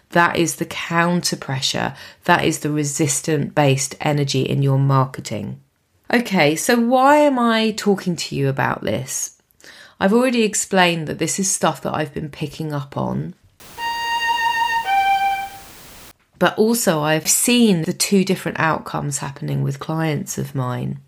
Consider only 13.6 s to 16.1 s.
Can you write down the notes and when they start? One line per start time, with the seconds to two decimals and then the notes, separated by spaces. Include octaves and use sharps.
13.79 A#5
14.86 G5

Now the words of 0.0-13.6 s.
That is the counter pressure. That is the resistant based energy in your marketing. Okay, so why am I talking to you about this? I've already explained that this is stuff that I've been picking up on,